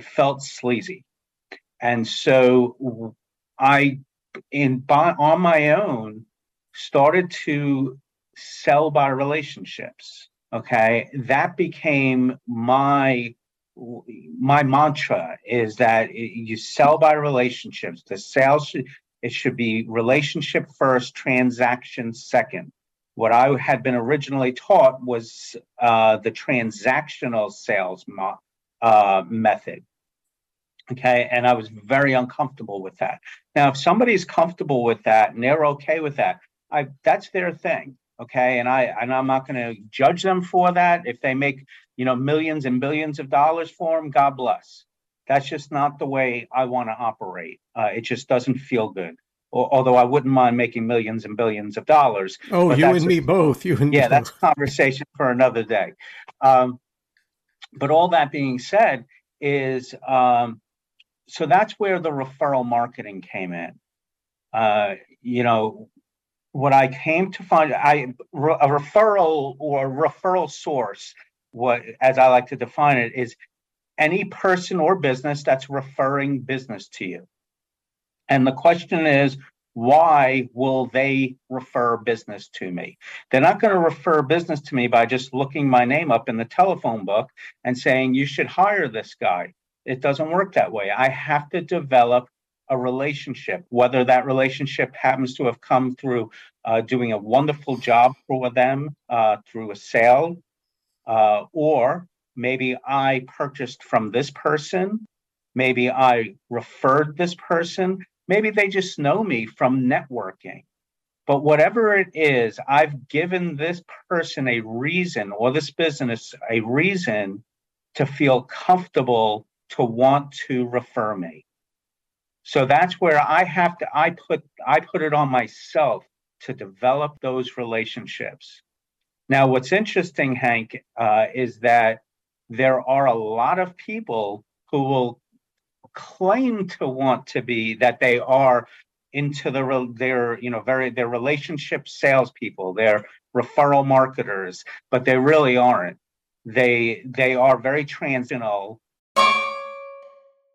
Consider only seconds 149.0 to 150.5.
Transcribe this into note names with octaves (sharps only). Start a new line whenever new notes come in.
C#5 C#6 D6